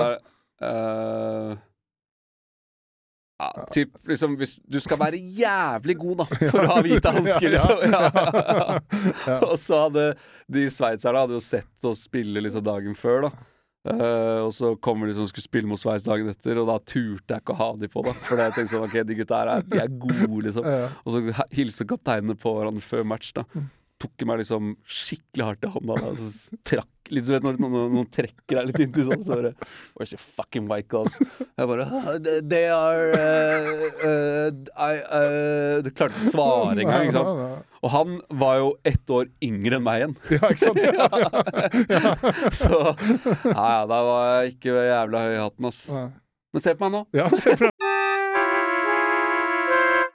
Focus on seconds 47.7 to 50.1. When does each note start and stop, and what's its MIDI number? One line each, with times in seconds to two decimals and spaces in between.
47.80 48.68 67
47.80 48.14 81
47.80 48.14 87
48.34 50.02 64
48.34 50.02 65
48.34 50.02 73
48.83 49.43 68
49.67 50.04 72